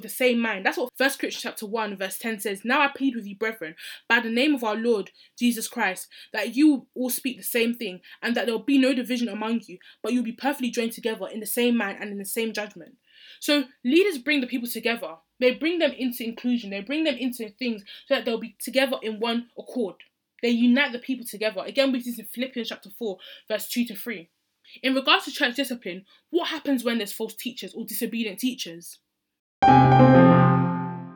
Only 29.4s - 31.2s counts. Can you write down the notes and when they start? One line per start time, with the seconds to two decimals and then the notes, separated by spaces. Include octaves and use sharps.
29.62 G5
29.68 C3 G#5
29.84 C3
29.92 G5
29.99 C4
30.15 F3
30.31 C3